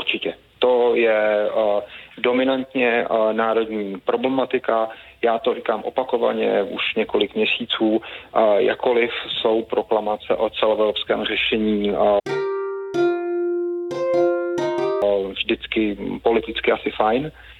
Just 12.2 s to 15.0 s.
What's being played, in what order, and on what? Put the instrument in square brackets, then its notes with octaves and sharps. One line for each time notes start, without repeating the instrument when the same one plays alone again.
[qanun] G4 A#4
F4
C5
F4
D#4
G4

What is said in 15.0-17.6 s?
vždycky politicky asi fajn,